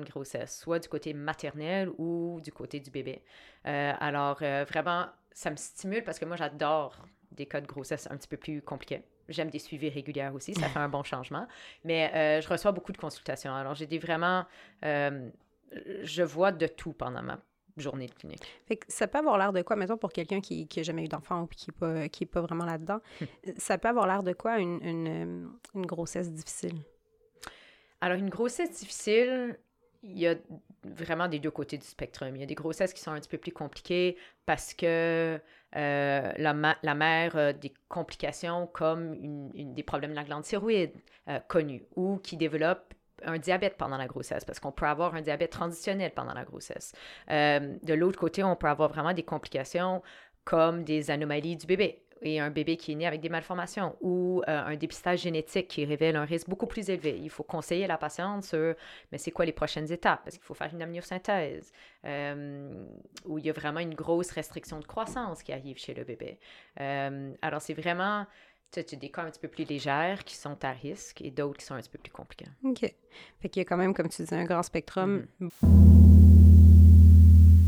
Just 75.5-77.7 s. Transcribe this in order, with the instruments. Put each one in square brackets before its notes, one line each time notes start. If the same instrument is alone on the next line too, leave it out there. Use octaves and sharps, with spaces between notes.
[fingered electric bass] E2 G3 A#3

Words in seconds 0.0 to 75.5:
grossesse, soit du côté maternel ou du côté du bébé. Euh, alors vraiment, ça me stimule parce que moi, j'adore des cas de grossesse un petit peu plus compliqués. J'aime des suivis réguliers aussi, ça fait un bon changement. Mais euh, je reçois beaucoup de consultations. Alors j'ai des vraiment... euh, je vois de tout pendant ma journée de clinique. Fait que ça peut avoir l'air de quoi, mettons, pour quelqu'un qui n'a jamais eu d'enfant ou qui n'est pas, qui est pas vraiment là-dedans, ça peut avoir l'air de quoi une, une, une grossesse difficile? Alors, une grossesse difficile, il y a vraiment des deux côtés du spectrum. Il y a des grossesses qui sont un petit peu plus compliquées parce que euh, la, la mère a des complications comme des problèmes de la glande thyroïde euh, connus ou qui développe un diabète pendant la grossesse, parce qu'on peut avoir un diabète transitionnel pendant la grossesse. Euh, de l'autre côté, on peut avoir vraiment des complications comme des anomalies du bébé et un bébé qui est né avec des malformations ou euh, un dépistage génétique qui révèle un risque beaucoup plus élevé. Il faut conseiller la patiente sur, mais c'est quoi les prochaines étapes? Parce qu'il faut faire une amniosynthèse, euh, où il y a vraiment une grosse restriction de croissance qui arrive chez le bébé. Euh, alors, c'est vraiment, tu as des cas un petit peu plus légers qui sont à risque et d'autres qui sont un petit peu plus compliqués. OK. Fait qu'il y a quand même, comme tu disais, un grand spectrum, mm-hmm.